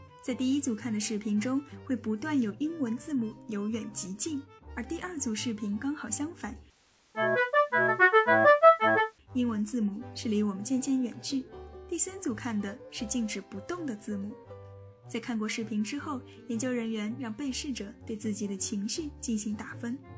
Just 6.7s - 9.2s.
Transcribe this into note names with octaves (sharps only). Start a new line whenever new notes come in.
B2 A3 E4 A4
B4
D5
B2 A3 E4 B4
A4
F#4
A4
A2 A3 E4 B4
D5
E5
A2 A3 E4 A4
A4